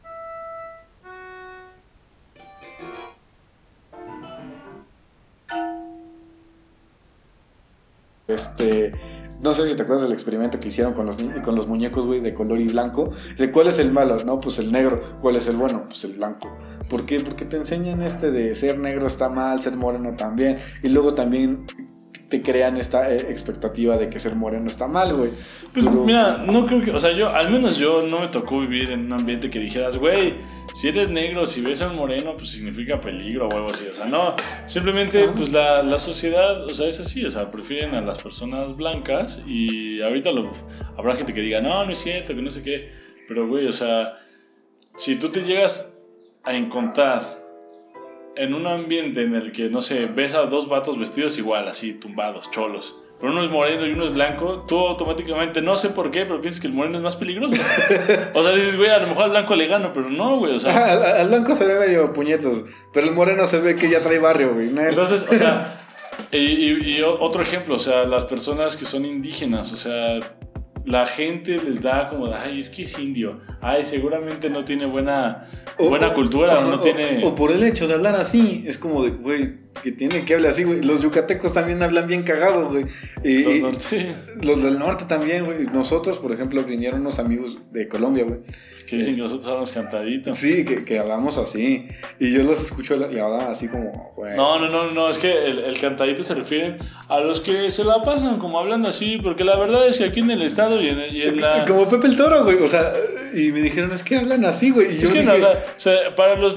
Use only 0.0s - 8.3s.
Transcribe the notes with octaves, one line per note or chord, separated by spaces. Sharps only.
E5
F#4
D5 G5
C5 D5 D#5
A3 A#3 F4 F#4
A#4 B4 G5 G#5
D#4 F4 A4
B2 D#3 A5 B5 F#6
B2 D#3 E5 E6 F#7
D3 D#3 C4 A4
C#4 D5
C#2 G3
E4 F5 G5 A#5 F#6 A6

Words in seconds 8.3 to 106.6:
este... No sé si te acuerdas del experimento que hicieron con los, con los muñecos, güey, de color y blanco. De cuál es el malo, no, pues el negro. ¿Cuál es el bueno? Pues el blanco. ¿Por qué? Porque te enseñan este de ser negro está mal, ser moreno también. Y luego también te crean esta eh, expectativa de que ser moreno está mal, güey. Pues Pero- mira, no creo que, o sea, yo, al menos yo no me tocó vivir en un ambiente que dijeras, güey, si eres negro, si ves a un moreno, pues significa peligro o algo así, o sea, no, simplemente, pues la, la sociedad, o sea, es así, o sea, prefieren a las personas blancas y ahorita lo, habrá gente que diga, no, no es cierto, que no sé qué, pero güey, o sea, si tú te llegas a encontrar en un ambiente en el que, no sé, ves a dos vatos vestidos igual, así, tumbados, cholos. Pero uno es moreno y uno es blanco, tú automáticamente, no sé por qué, pero piensas que el moreno es más peligroso. o sea, dices, güey, a lo mejor al blanco le gano, pero no, güey, o sea. Al, al blanco se ve medio puñetos, pero el moreno se ve que ya trae barrio, güey. Entonces, o sea, y, y- y o- otro ejemplo, o sea, las personas que son indígenas, o sea, la gente les da como, de, ay, es que es indio, ay, seguramente no tiene buena, O- buena o- cultura, o- no tiene... O por el hecho de hablar así, es como de, güey, que tiene que hablar así, güey. Los yucatecos también hablan bien cagado, güey. Y, los norte- los del norte también, güey. Nosotros, por ejemplo, vinieron unos amigos de Colombia, güey. que dicen que nosotros hablamos cantadito. Sí, que, que hablamos así. Y yo los escucho y hablan así como, güey. No, no, no, no, es que el, el cantadito se refieren a los que se la pasan como hablando así, porque la verdad es que aquí en el estado y en, y en la... Como Pepe el Toro, güey. O sea, y me dijeron, es que hablan así, güey. Y yo Es que dije, no, o sea, para los